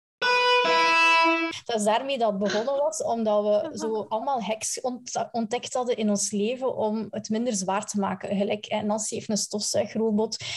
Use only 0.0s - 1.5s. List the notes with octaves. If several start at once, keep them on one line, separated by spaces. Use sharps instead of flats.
B4
E4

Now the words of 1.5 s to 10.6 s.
Dat is daarmee dat begonnen was, omdat we zo allemaal hacks ontdekt hadden in ons leven om het minder zwaar te maken. Gelijk, Nancy heeft een stofzuigrobot.